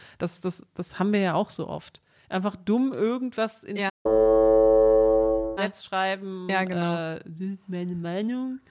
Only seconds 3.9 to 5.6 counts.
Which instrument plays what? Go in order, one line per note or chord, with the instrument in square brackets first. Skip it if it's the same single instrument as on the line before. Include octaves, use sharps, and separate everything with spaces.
[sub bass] E1 [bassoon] A2